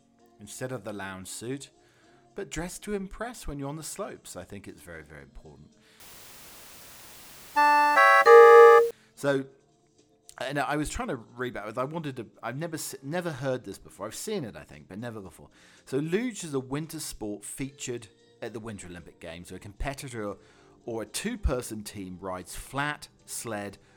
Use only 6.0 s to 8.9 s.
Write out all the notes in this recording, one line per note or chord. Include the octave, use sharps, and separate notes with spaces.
D4 A5
C#5 E5 G5
G#4 A#4 D5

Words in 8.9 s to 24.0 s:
So, and I was trying to read back. I wanted to. I've never never heard this before. I've seen it, I think, but never before. So, luge is a winter sport featured at the Winter Olympic Games. So, a competitor or a two-person team rides flat sled